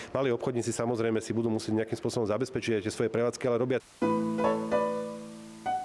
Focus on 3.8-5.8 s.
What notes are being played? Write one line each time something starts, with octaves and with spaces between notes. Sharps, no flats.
A2 E3 B4
B4
A4 C#5
B4 D5
F#5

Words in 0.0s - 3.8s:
malí obchodníci samozrejme si budú musieť nejakým spôsobom zabezpečiť aj tie svoje prevádzky, ale robia